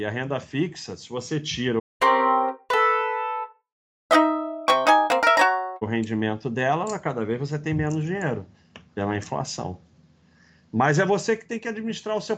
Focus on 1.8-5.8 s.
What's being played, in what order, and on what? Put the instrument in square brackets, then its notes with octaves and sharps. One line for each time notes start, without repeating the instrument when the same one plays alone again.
[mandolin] C4 C#4 G4 A#4
A4 B4
[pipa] D#4 F4 D#5 E5
C3 G5 C#6
D#4 G4 G#5
A#3 C4
A#4 E5
F#4 C#5 A#5